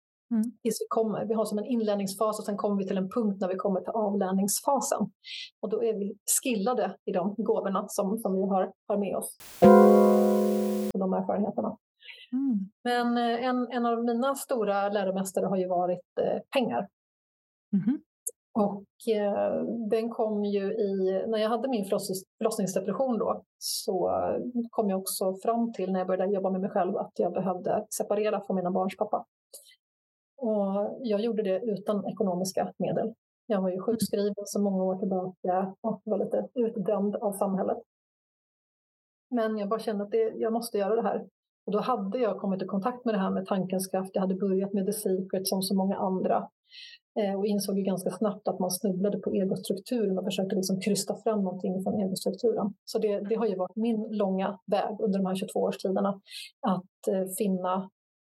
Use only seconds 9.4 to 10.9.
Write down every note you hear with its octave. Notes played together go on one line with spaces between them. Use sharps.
G#3 F#4 B4 C5 F5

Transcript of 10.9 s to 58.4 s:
och de erfarenheterna. Mm. Men eh, en, en av mina stora läromästare har ju varit eh, pengar. Mm. Och eh, den kom ju i, när jag hade min förlossningsdepression då, så kom jag också fram till när jag började jobba med mig själv att jag behövde separera från mina barns pappa. Och jag gjorde det utan ekonomiska medel. Jag var ju sjukskriven så många år tillbaka och var lite utdömd av samhället. Men jag bara kände att det, jag måste göra det här. Och då hade jag kommit i kontakt med det här med tankens kraft. Jag hade börjat med The Secret som så många andra eh, och insåg ju ganska snabbt att man snubblade på egostrukturen och försökte liksom krysta fram någonting från egostrukturen. Så det, det har ju varit min långa väg under de här 22 årstiderna att eh, finna